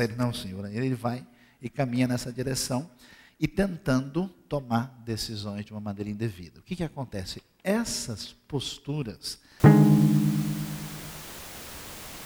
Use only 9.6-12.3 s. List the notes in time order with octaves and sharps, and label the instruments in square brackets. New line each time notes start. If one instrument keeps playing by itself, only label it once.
[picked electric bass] D3 D#3 G#3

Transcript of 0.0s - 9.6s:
Aí ele, não, senhor. Aí ele vai e caminha nessa direção e tentando tomar decisões de uma maneira indevida. O que, que acontece? Essas posturas